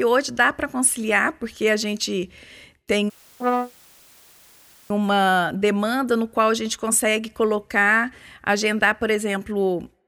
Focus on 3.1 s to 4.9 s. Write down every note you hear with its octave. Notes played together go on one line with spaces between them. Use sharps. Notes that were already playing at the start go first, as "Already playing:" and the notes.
B3